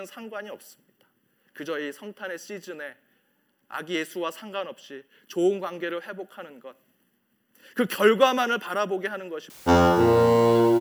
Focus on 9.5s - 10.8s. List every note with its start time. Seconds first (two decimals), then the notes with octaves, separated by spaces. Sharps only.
9.67 F2
9.98 A#2